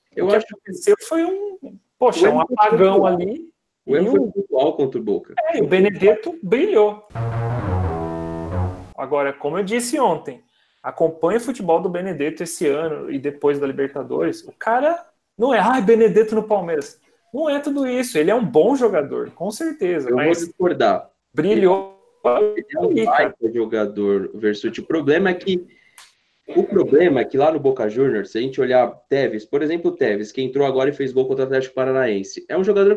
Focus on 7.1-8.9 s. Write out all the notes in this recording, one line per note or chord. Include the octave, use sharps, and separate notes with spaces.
A#2
A#2
B2
G#2
F#2
E2
F#2